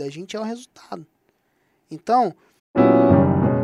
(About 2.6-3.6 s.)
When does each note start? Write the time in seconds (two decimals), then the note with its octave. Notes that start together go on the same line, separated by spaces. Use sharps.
2.76 A#2 F#3 B3 C#4 E4 G4
3.09 F#1 F#2 D#3 G3
3.42 B2 G#3 C#4